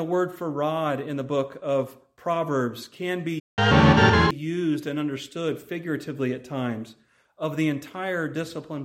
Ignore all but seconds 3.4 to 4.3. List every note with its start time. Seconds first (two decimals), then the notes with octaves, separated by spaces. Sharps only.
3.58 G#2 A#4 F5 G5
3.71 E2 D3 G3 A3 C#4
3.97 F#2 A2 A#3 G4 A4 F6
4.13 E2 G#4 C6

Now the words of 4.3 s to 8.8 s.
used and understood figuratively at times of the entire discipline